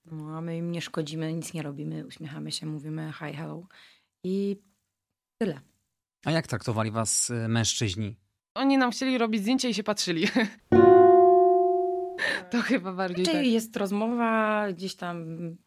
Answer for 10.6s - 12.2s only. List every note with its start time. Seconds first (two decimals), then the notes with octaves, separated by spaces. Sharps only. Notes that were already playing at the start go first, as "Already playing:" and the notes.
10.72 F4 F#4